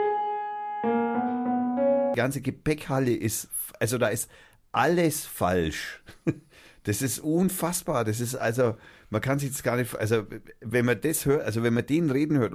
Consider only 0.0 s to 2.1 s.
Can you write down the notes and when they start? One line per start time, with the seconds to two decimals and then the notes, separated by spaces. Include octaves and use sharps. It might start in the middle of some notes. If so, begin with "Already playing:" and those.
Already playing: G#4
0.83 A#3
1.15 B3
1.46 B3
1.77 C#4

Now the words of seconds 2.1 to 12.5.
ganze Gepäckhalle ist, also da ist alles falsch. Das ist unfassbar. Das ist also, man kann sich jetzt gar nicht, also wenn man das hört, also wenn man den reden hört,